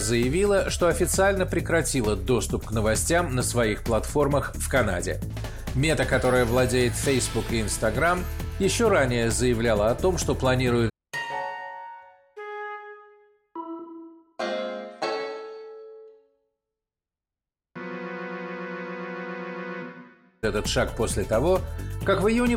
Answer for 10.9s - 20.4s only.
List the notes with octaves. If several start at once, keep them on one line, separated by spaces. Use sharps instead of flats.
A#5
C#5 F#5 A5
G#4
E4
G#3 A#3 C4 F4
C#4 A4 G#5 A#5
F3 F#3 B3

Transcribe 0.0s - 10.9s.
заявила, что официально прекратила доступ к новостям на своих платформах в Канаде. Мета, которая владеет Facebook и Instagram, еще ранее заявляла о том, что планирует